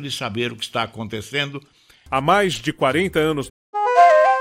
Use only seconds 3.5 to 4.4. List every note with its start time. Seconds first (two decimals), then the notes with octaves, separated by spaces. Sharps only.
3.74 G#4
3.86 B4
3.96 C5 F5
4.10 D#5
4.25 G5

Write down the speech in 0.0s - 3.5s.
de saber o que está acontecendo Há mais de 40 anos